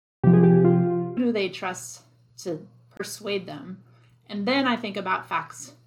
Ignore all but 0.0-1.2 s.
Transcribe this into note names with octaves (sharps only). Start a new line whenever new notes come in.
C3 F3 G4
G#4
G4
F4